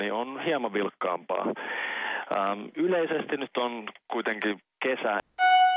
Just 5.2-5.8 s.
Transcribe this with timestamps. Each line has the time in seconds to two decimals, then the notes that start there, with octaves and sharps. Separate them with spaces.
5.39 F#5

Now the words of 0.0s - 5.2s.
niin on hieman vilkkaampaa. Ähm, yleisesti nyt on kuitenkin kesä,